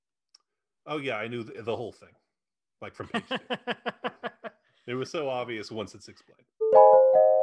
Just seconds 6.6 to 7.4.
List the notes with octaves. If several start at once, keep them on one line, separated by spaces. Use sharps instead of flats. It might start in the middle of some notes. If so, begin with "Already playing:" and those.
Already playing: A4
C5 D#5 G#5 B5
C5
D#5 F#5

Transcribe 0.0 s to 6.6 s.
Oh, yeah, I knew the, the whole thing, like from page two. it was so obvious once it's explained.